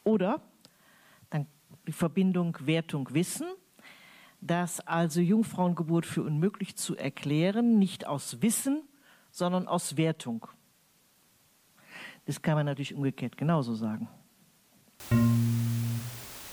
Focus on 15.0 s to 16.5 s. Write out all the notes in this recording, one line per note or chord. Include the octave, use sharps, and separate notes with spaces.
A#2